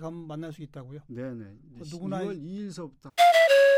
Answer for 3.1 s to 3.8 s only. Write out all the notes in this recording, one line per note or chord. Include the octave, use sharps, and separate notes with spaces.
F5
E5
C#5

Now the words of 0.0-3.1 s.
가면 만날 수 있다고요? 네네. 그 누구나 2월 2일서부터